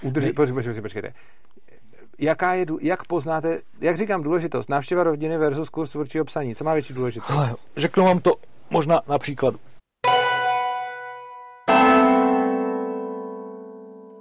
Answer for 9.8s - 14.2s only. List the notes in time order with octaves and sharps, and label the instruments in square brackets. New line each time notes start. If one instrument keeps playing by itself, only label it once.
[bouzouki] B4 F#5
[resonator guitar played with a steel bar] G3 A3 B3 C4 A5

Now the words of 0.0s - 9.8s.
Udrži, nej- počkejte, počkejte, počkejte. Jaká je, jak poznáte, jak říkám důležitost, návštěva rodiny versus kurz tvůrčího psaní, co má větší důležitost? Hele, Řeknu vám to možná na příkladu.